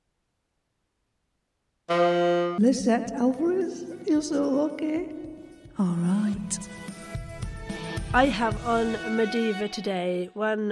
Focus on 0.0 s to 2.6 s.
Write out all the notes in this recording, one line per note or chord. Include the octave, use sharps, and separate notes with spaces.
F3